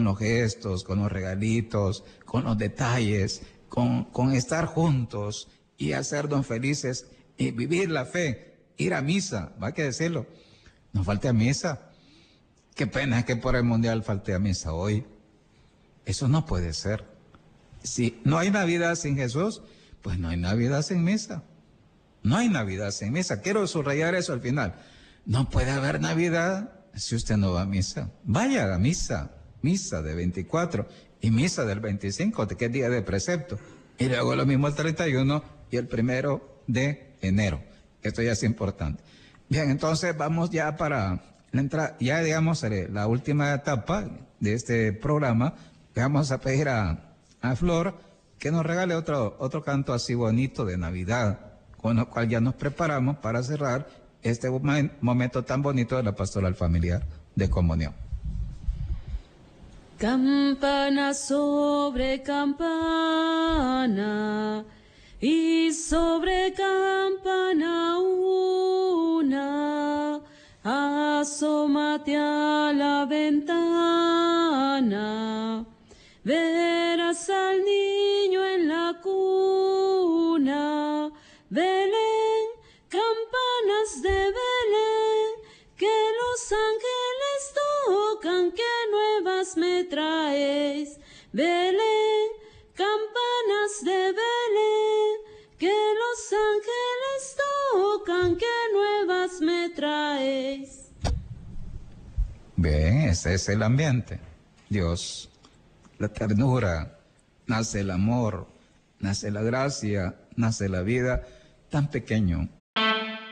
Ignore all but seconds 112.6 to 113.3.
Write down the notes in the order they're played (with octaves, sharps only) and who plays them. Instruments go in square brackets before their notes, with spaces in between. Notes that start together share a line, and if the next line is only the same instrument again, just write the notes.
[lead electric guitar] A3